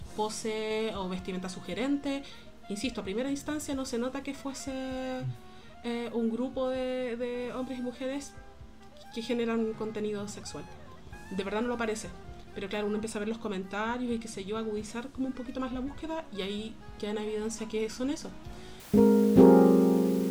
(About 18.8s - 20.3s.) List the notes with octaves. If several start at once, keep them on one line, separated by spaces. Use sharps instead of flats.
G#3 C4 A#4
F#3 C4 F4 G4 G#4 A#4